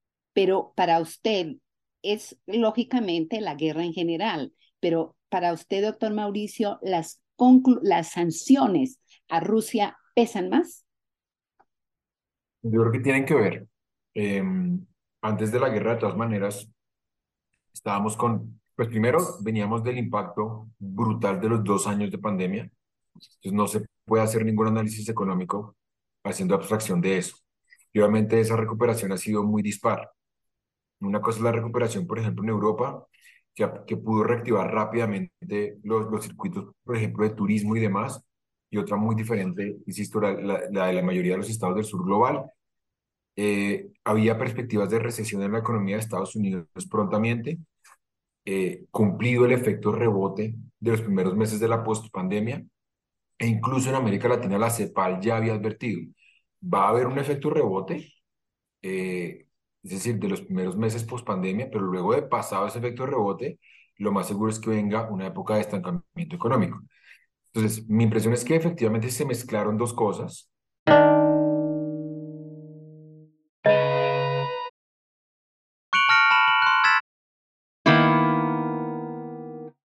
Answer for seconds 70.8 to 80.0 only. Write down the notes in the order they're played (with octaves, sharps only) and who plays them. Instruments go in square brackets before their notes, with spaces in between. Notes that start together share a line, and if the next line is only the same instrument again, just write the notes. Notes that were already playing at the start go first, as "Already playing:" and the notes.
[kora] D#3 D4
[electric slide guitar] C#3 G#4 [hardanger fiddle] B4 A#5 [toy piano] D#5
[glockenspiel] C#6 F#6 C#7 D7 F7 F#7
A5 F6 A#6 C#7 D7
A5 B5 E7 F#7
F#7
C6 F#6
E6 G#6 A6 B6 E7
[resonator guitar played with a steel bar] D#3 A#3 B3 E4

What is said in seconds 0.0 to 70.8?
Pero para usted es lógicamente la guerra en general, pero para usted, doctor Mauricio, las, sanciones a Rusia pesan más? Yo creo que tienen que ver. Em, antes de la guerra, de todas maneras, estábamos con, pues primero veníamos del impacto brutal de los dos años de pandemia. Entonces no se puede hacer ningún análisis económico haciendo abstracción de eso. Y obviamente esa recuperación ha sido muy dispar. Una cosa es la recuperación, por ejemplo, en Europa, que, pudo reactivar rápidamente los, los circuitos, por ejemplo, de turismo y demás, y otra muy diferente, insisto, la, la, de la mayoría de los estados del sur global. Eh, había perspectivas de recesión en la economía de Estados Unidos prontamente, eh, cumplido el efecto rebote de los primeros meses de la postpandemia, e incluso en América Latina la CEPAL ya había advertido, va a haber un efecto rebote, eh, es decir, de los primeros meses post pandemia, pero luego de pasado ese efecto rebote, lo más seguro es que venga una época de estancamiento económico. Entonces, mi impresión es que efectivamente se mezclaron dos cosas.